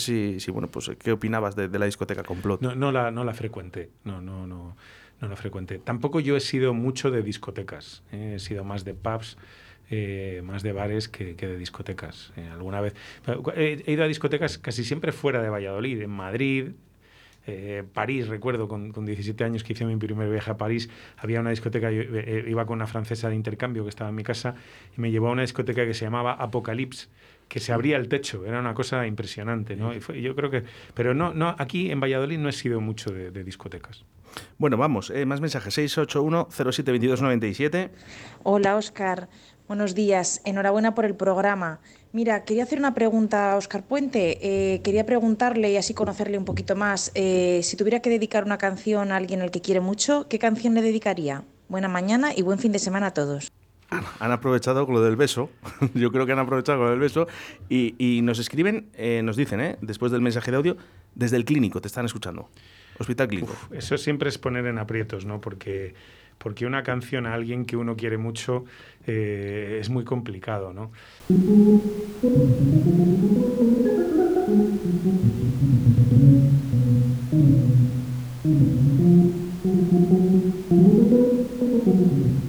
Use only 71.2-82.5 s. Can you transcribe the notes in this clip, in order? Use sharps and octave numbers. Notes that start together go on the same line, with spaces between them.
F#3
G#3
B3
C#3
B2
C#3
D#3
F3
F3
F#3
G#3
B3
A#3
B3
G#4
F4
D#4
F#4
F4
F#4
G#3
F3
F#3
A#2
B2
C#3
B2
A#2
B2
B2
C#3
B2
D#3
C#3
B2
D#3
C#3
B2
B2
C#3
F3
F#3
F3
F3
F#3
F3
F#3
G#3
A#3
B3
B3
A#3
F#3
F3
C#3
B2